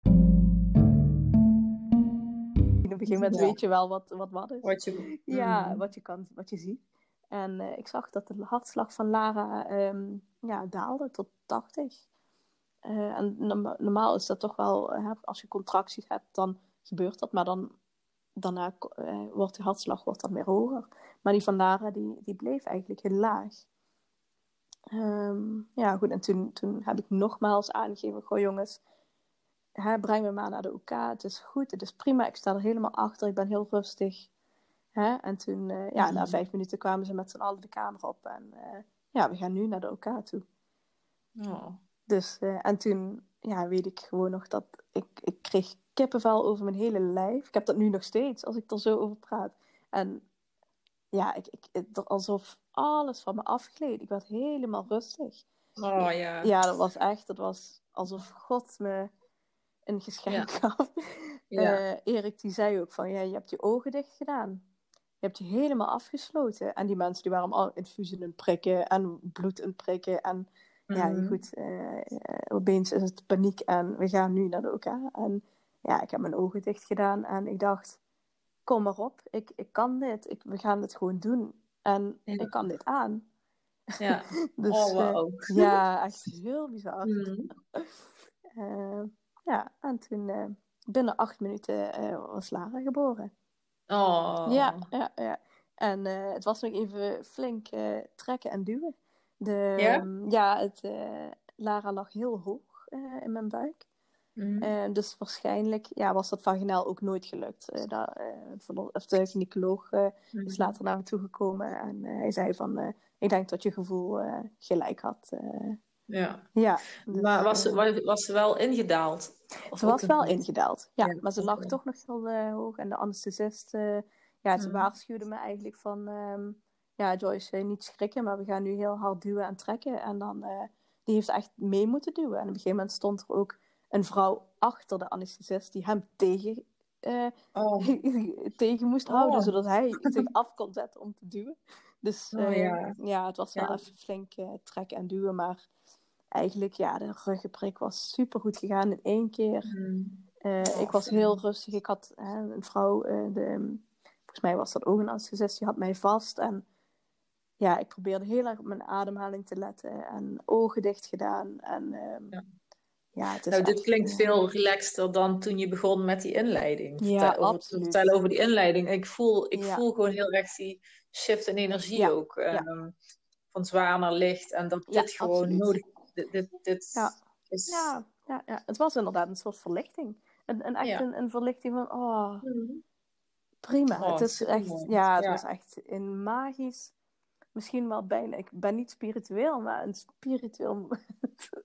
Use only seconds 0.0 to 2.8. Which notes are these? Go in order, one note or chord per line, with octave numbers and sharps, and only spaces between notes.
G#1 F3 G3
C2 G#2 D3 A3
A3
A#3
C2 G2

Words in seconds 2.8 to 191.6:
Op een gegeven moment ja. weet je wel wat wat, wat is. Wat je, ja, mm. wat je, kan, wat je ziet. En uh, ik zag dat de hartslag van Lara um, ja, daalde tot 80. en normaal is dat toch wel, als je contracties hebt, dan gebeurt dat. Maar dan, daarna wordt de hartslag wordt dan weer hoger. Maar die van Lara, die, die bleef eigenlijk heel laag. Um, ja, goed. En toen, toen heb ik nogmaals aangegeven: Goh, jongens, hè, breng me maar naar de OK. Het is goed, het is prima. Ik sta er helemaal achter. Ik ben heel rustig. Hè? En toen, uh, ja, na vijf minuten kwamen ze met z'n allen de kamer op. En uh, ja, we gaan nu naar de OK toe. Oh. Dus, uh, en toen, ja, weet ik gewoon nog dat ik, ik kreeg kippenvel over mijn hele lijf. Ik heb dat nu nog steeds, als ik er zo over praat. En ja, ik, ik, alsof alles van me afgleed. Ik werd helemaal rustig. Oh ja. Ja, dat was echt, dat was alsof God me een geschenk gaf. Ja. Uh, Erik die zei ook van, ja, je hebt je ogen dicht gedaan. Je hebt je helemaal afgesloten. En die mensen die waren al infusen en prikken en bloed in prikken. En mm. ja, mhm. goed, uh, opeens is het paniek en we gaan nu naar de OK. En ja, ik heb mijn ogen dicht gedaan en ik dacht, kom maar op, ik, ik kan dit, ik, we gaan het gewoon doen. En ik kan dit aan. Ja, dus, oh, wow. Uh, ja, echt heel bizar. Mm. Uh, ja, en toen uh, binnen acht minuten was Lara geboren. Oh. Ja, ja, ja. En het was nog even flink trekken en duwen. De, ja? Um, ja, het, Lara lag heel hoog in mijn buik. Mm. Uh, dus waarschijnlijk ja, was dat vaginaal ook nooit gelukt. Uh, dat, uh, of de gynaecoloog mm. is later naar me toegekomen en hij zei van, ik denk dat je gevoel gelijk had. Ja. ja dus, maar was, ze, was ze wel ingedaald? Of ze was wel ingedaald, ja. ja maar ze lag okay. toch nog heel hoog en de anesthesist, ja, ze mm. waarschuwde me eigenlijk van, um, ja, Joyce, eh, niet schrikken, maar we gaan nu heel hard duwen en trekken. En dan, eh, die heeft echt mee moeten duwen. En op een gegeven moment stond er ook een vrouw achter de anesthesist die hem tegen, eh, Oh, tegen moest Oh. houden, zodat hij zich af kon zetten om te duwen. Dus Oh, eh, ja. ja. het was wel Ja. even flink eh, trekken en duwen, maar eigenlijk, ja, de ruggenprik was super goed gegaan in één keer. mm. Eh, ik was heel rustig. Ik had hè, een vrouw, eh, de, volgens mij was dat ook een anesthesist, die had mij vast. En ja, ik probeerde heel erg op mijn ademhaling te letten en ogen dicht gedaan. En ehm, Ja. ja. het is Nou, dit klinkt eh, veel relaxter dan toen je begon met die inleiding. Ja, Vertel vertellen over die inleiding. Ik voel, ik voel gewoon heel erg die shift in energie ook. ehm, Van zwaar naar licht. En dat dit gewoon absoluut. nodig dit, dit, dit Ja. is... Ja, ja, ja, het was inderdaad een soort verlichting. Een, een echt Ja. een, een verlichting van, oh, Mm. prima. Oh, het is supermooi. echt, ja, het was echt een magisch, misschien wel bijna, ik ben niet spiritueel, maar een spiritueel moment.